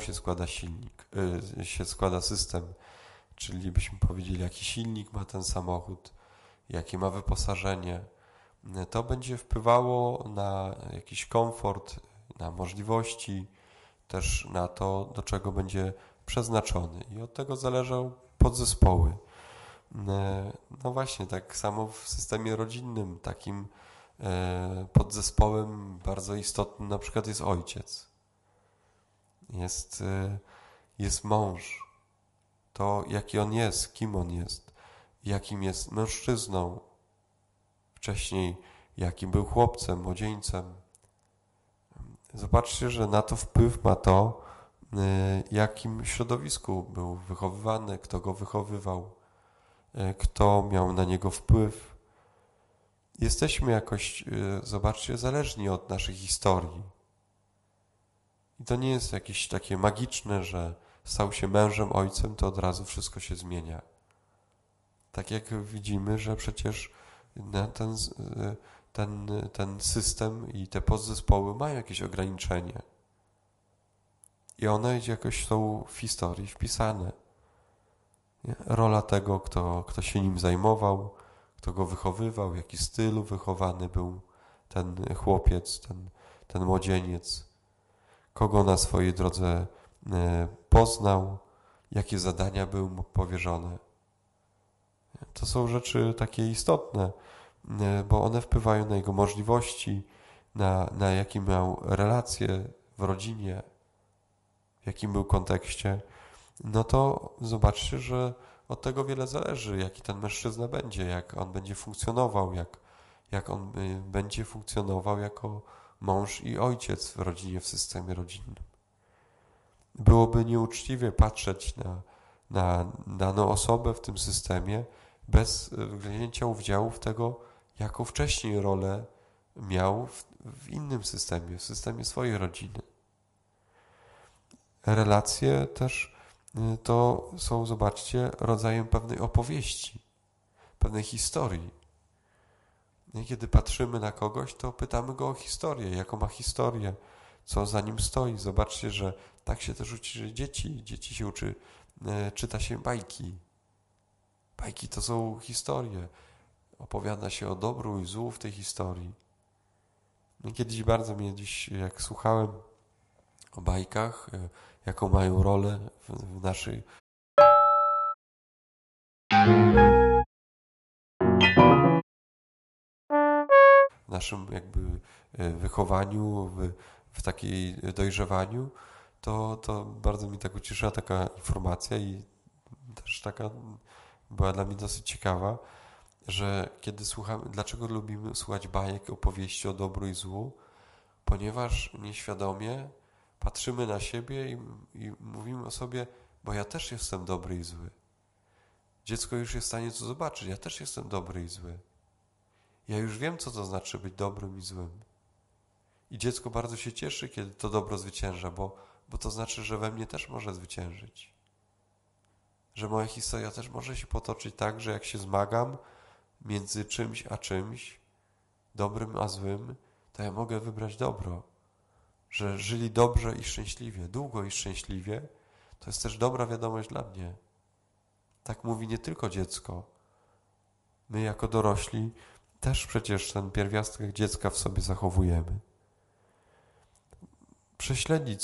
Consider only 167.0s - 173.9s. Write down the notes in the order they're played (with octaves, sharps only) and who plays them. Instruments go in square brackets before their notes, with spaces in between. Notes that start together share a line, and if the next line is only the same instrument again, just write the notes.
[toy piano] D5 G#5 [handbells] E6
[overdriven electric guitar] G#2 [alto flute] G5
[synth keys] A2 [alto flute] F4
[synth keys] B1 G#5 [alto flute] A#4
[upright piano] F#2 A#2
A6 B6 D#7 F7 G7
D#2 B2 E3 D5 B5 D7
C#3 F4 D#6
E3 C#4
[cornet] D4
C#5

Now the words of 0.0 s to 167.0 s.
się składa silnik, się składa system, czyli byśmy powiedzieli, jaki silnik ma ten samochód, jakie ma wyposażenie, to będzie wpływało na jakiś komfort, na możliwości, też na to, do czego będzie przeznaczony. I od tego zależą podzespoły. E, no właśnie, tak samo w systemie rodzinnym takim e, podzespołem bardzo istotnym na przykład jest ojciec. Jest, e, jest mąż. To jaki on jest, kim on jest, jakim jest mężczyzną, wcześniej, jakim był chłopcem, młodzieńcem. Zobaczcie, że na to wpływ ma to, y, jakim środowisku był wychowywany, kto go wychowywał, y, kto miał na niego wpływ. Jesteśmy jakoś, y, zobaczcie, zależni od naszej historii. I to nie jest jakieś takie magiczne, że stał się mężem, ojcem, to od razu wszystko się zmienia. Tak jak widzimy, że przecież ten, ten, ten system i te podzespoły mają jakieś ograniczenie. I one jakoś są w historii wpisane. Rola tego, kto, kto się nim zajmował, kto go wychowywał, w jaki stylu wychowany był ten chłopiec, ten, ten młodzieniec, kogo na swojej drodze e, poznał, jakie zadania były mu powierzone. To są rzeczy takie istotne, e, bo one wpływają na jego możliwości, na, na jakie miał relacje w rodzinie, w jakim był kontekście. No to zobaczcie, że od tego wiele zależy, jaki ten mężczyzna będzie, jak on będzie funkcjonował, jak, jak on e, będzie funkcjonował jako mąż i ojciec w rodzinie, w systemie rodzinnym. Byłoby nieuczciwie patrzeć na, na daną osobę w tym systemie bez wzięcia udziału w tego, jaką wcześniej rolę miał w, w innym systemie, w systemie swojej rodziny. Relacje też y, to są, zobaczcie, rodzajem pewnej opowieści, pewnej historii. Kiedy patrzymy na kogoś, to pytamy go o historię, jaką ma historię, co za nim stoi. Zobaczcie, że tak się też uczy dzieci. Dzieci się uczy, y, czyta się bajki, Bajki to są historie. Opowiada się o dobru i złu w tej historii. No kiedyś bardzo mnie dziś, jak słuchałem o bajkach, e, jaką mają rolę w, naszej,